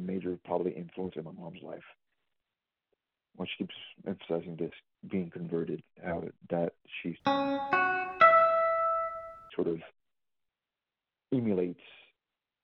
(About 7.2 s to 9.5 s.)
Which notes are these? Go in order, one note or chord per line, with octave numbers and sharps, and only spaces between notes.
C#4
F#4
E5